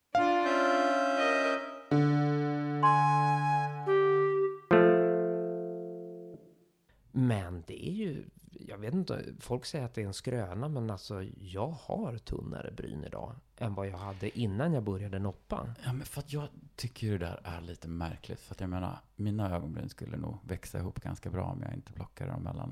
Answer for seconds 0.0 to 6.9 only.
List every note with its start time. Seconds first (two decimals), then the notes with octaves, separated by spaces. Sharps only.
0.15 D4 F4 F5
0.45 C#4 E5 G6
1.18 A#4 D#5
1.91 D3
2.83 G#5 C6
3.86 G4
4.71 F3 A3